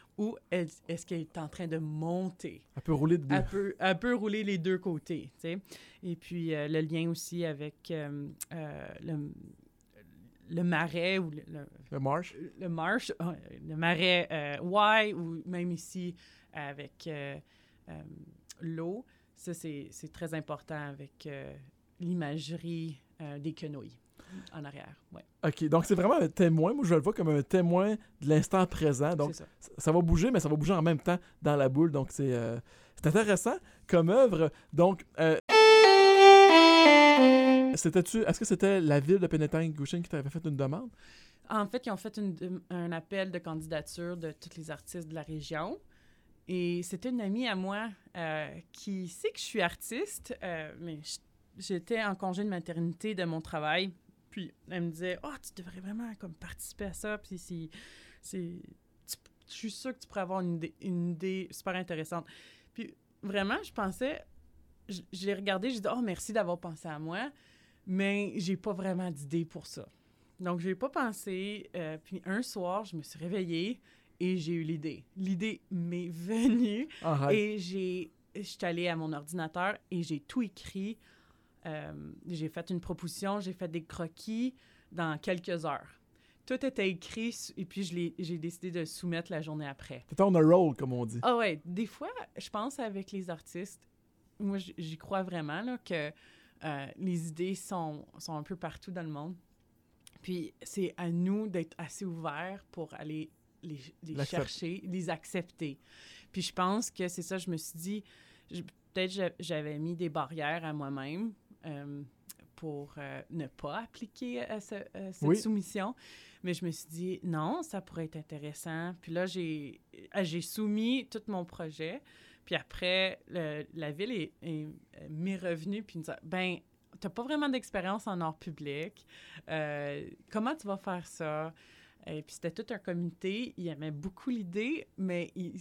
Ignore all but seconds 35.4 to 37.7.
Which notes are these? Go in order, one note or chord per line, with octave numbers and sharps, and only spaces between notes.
A4
G4
G4
E4
D4
C4